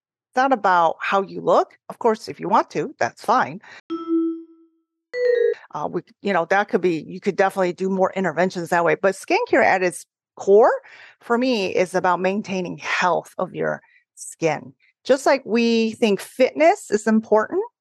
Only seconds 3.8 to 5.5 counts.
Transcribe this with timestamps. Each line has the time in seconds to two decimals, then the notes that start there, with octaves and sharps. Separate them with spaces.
3.90 E4
5.14 B4
5.25 A#4
5.35 G#4